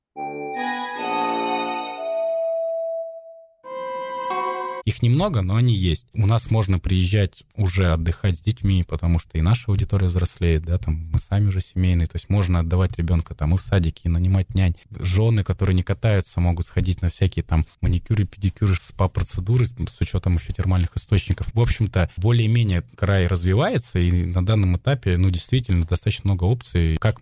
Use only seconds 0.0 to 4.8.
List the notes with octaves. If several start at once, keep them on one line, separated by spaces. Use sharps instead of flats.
D2 G5
B3 B4 G#5 A#6
A#1 D#5 F#5 A5 D#6
E5
C5 B5
F#4